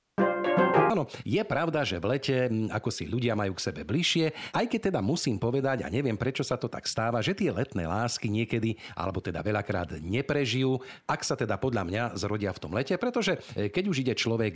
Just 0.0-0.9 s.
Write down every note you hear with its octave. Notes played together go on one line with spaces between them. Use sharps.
G3 F4 C5
D4 F4 C#5
F3 F#3 C4 C5
D#3 F4 G4 G#4 A#4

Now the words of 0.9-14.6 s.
Áno, je pravda, že v lete, ako si ľudia majú k sebe bližšie, aj keď teda musím povedať, a neviem prečo sa to tak stáva, že tie letné lásky niekedy, alebo teda veľakrát neprežijú, ak sa teda podľa mňa zrodia v tom lete, pretože e, keď už ide človek